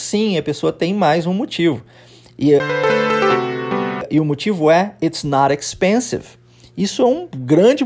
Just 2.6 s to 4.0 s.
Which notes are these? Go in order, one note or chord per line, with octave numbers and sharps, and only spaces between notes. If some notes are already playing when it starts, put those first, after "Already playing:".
Already playing: D3 C5
B4
A4
A3 B4
A4
G4
C3 F#4
G3 B3